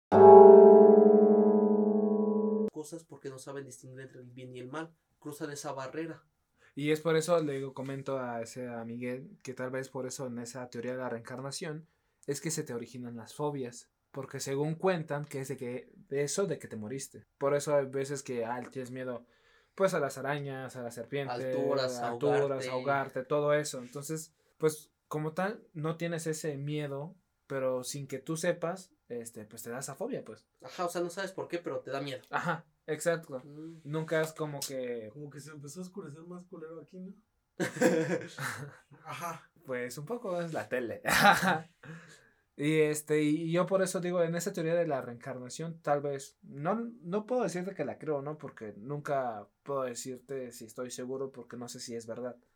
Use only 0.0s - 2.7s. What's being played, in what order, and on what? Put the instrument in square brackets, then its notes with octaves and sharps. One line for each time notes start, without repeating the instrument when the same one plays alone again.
[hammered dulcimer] G#2 G3 A3 E4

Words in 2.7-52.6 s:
cosas porque no saben distinguir entre el bien y el mal. Cruzan esa barrera. Y es por eso, le comento a ese a Miguel, que tal vez por eso en esa teoría de la reencarnación, es que se te originan las fobias. Porque según cuentan, que es de que, de eso de que te moriste. Por eso hay veces que ah, tienes miedo, pues a las arañas, a las serpientes, Alturas, a alturas, ahogarte. ahogarte, todo eso. Entonces, pues como tal, no tienes ese miedo, pero sin que tú sepas, este, pues te da esa fobia, pues. Ajá, o sea, no sabes por qué, pero te da miedo. Ajá, exacto. Mm. Nunca es como que, Como que se empezó a oscurecer más culero aquí, ¿no? Ajá. Pues un poco es la tele. y este, y yo por eso digo, en esa teoría de la reencarnación, tal vez, no, no puedo decirte que la creo, ¿no? Porque nunca puedo decirte si estoy seguro porque no sé si es verdad.